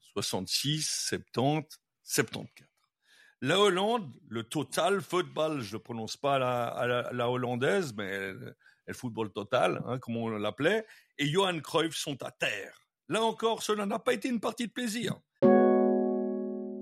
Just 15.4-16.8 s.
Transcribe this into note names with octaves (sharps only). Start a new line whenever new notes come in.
G#3 B3 F#4 C#5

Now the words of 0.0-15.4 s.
66, 70, 74. La Hollande, le total football, je ne prononce pas la, hollandaise, mais le, le football total, hein, comme on l'appelait, et Johan Cruyff sont à terre. Là encore, cela n'a pas été une partie de plaisir.